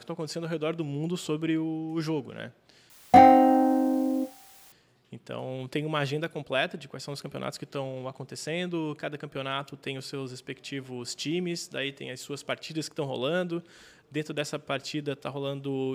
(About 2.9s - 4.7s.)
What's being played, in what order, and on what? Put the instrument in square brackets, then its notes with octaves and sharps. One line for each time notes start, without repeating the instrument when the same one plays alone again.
[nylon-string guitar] C4 D#4 [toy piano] F#5 G5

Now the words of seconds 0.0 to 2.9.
que estão acontecendo ao redor do mundo sobre o jogo, né?